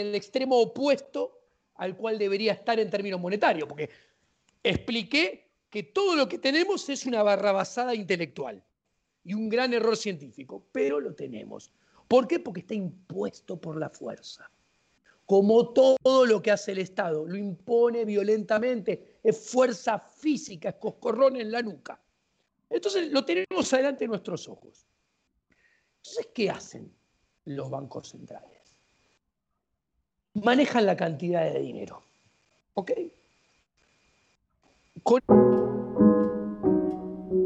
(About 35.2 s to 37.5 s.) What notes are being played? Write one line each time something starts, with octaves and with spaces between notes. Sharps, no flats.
B2 G#3 B3 G#4 B4
G#3 D#4 B4
F#3 D#4 F#4
F#3